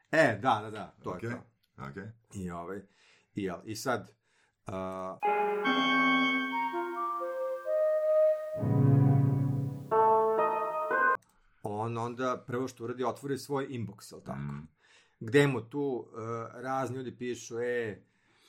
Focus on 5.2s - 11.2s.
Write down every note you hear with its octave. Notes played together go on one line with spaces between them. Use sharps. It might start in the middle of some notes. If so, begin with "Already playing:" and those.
G3 G#4 G#5
E2 C4 C#6 G6
A#5
F4
D6
C5
D#5
D#5
A#1 G#2 C#3 F3 G3 B3
A3
D#5 A#5
B4 C5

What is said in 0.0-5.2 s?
E, da, da, da, to Ok. je to. Ok. I, ovaj, i, i sad, uh,